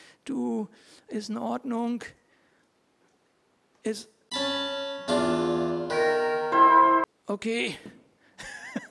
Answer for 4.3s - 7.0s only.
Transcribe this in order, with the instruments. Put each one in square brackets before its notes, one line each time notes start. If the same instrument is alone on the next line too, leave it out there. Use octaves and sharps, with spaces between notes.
[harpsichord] C#4 A5 B5
E2 D4 F4
[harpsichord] D#3 [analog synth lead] A#4
[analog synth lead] E4 [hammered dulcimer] C5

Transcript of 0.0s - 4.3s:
Du, ist in Ordnung. Ist